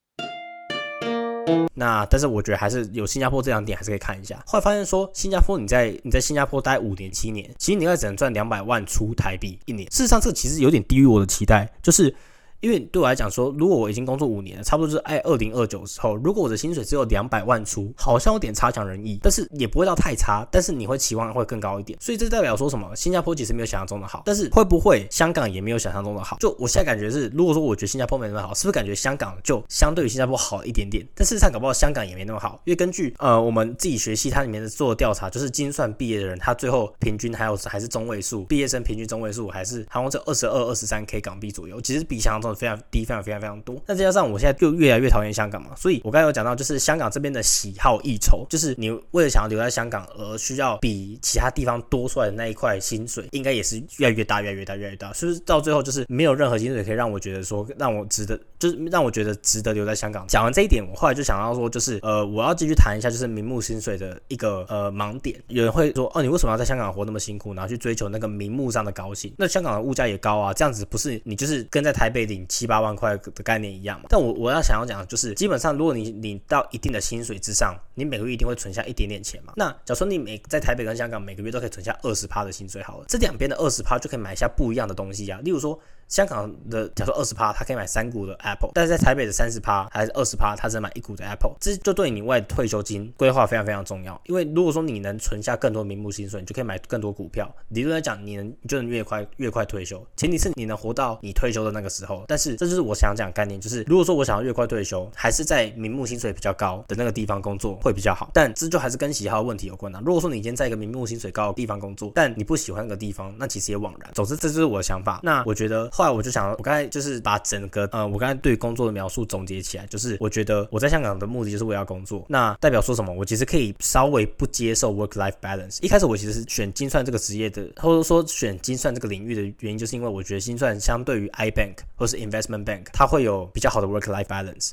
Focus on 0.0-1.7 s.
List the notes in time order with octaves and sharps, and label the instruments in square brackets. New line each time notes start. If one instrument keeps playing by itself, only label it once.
[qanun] F5
D5
A#3
E3